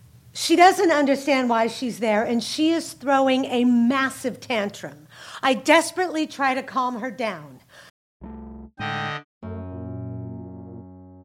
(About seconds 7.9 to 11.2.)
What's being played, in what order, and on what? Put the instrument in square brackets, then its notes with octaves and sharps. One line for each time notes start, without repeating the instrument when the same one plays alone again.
[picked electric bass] C2 F#3 A3
[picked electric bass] A2 G#3 [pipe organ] D3 D#5 [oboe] G5
[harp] F#2 [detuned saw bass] A3
[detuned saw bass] A#2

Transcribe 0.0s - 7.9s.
She doesn't understand why she's there, and she is throwing a massive tantrum. I desperately try to calm her down.